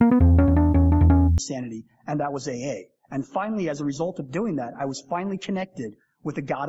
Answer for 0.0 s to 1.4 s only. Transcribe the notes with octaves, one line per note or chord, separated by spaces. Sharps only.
A#3
B3
E2 C4
C#4
E2
D4
E2 C#4
D4
E2
C#4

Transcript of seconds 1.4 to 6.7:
sanity, and that was AA. And finally, as a result of doing that, I was finally connected with the God